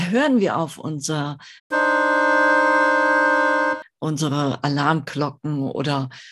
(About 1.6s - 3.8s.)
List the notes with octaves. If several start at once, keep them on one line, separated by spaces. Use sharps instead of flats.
D4 D#4 C5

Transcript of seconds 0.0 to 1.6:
Hören wir auf unser